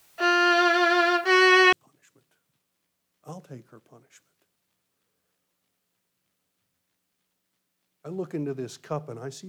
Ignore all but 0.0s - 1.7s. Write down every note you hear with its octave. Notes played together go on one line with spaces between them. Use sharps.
F4
F#4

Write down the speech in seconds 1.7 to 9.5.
punishment. I'll take her punishment. I look into this cup and I see